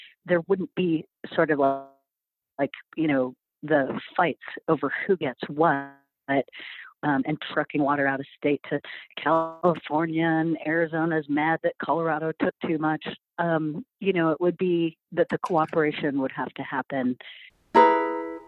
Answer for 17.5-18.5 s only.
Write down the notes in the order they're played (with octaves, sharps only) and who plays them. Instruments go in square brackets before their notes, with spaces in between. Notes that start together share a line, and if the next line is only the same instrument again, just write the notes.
[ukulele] E4 G#4 B4 A#5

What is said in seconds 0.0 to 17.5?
there wouldn't be sort of a, like you know the fights over who gets what um, and trucking water out of state to California and Arizona's mad that Colorado took too much. Um, you know, it would be that the cooperation would have to happen